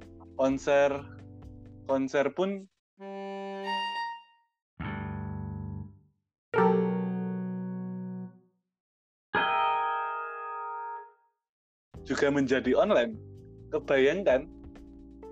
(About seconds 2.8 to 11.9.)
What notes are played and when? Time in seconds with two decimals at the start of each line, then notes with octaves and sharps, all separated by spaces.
3.00 G3
3.64 A#5
4.80 D2 G2
6.54 B2 F#3 G4 A4 A#4
9.35 G#4 A#4 D#5 E5 G5